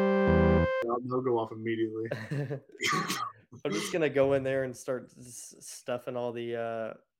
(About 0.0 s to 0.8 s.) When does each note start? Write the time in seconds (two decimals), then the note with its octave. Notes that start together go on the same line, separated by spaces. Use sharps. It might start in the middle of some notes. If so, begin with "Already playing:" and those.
Already playing: G3 C5
0.28 E2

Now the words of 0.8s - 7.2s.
yeah they'll go off immediately. I'm just gonna go in there and start stuffing all the, uh,